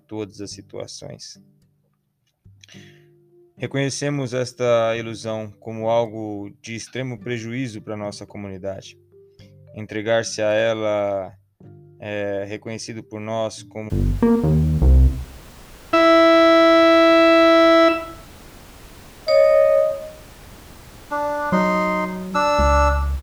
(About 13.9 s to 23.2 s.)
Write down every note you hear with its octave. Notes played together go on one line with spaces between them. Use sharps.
G1
A#3
D#2
C2
E4 E5
C#5 D#5
D4
F#3 D#4 C6
D4 E6
C#2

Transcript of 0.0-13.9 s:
todas as situações. Reconhecemos esta ilusão como algo de extremo prejuízo para nossa comunidade. Entregar-se a ela é reconhecido por nós como